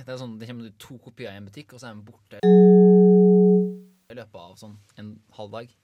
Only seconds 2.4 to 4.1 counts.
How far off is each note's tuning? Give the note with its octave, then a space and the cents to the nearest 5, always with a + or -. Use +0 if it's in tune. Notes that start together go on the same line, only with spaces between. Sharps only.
F#3 +0 G#4 +15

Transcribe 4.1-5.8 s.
i løpet av sånn en halv dag.